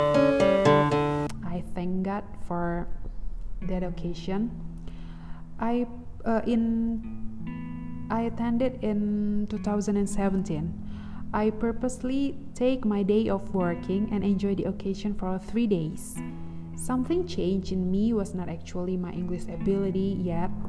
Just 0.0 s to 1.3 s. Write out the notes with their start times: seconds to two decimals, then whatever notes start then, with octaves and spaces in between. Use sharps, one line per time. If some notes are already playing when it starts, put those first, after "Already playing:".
Already playing: D3
0.14 C#4
0.40 G3
0.65 D3
0.91 D3